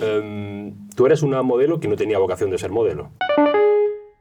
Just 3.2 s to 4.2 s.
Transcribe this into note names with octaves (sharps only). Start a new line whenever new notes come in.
F#5
D5
D4
D5
G#4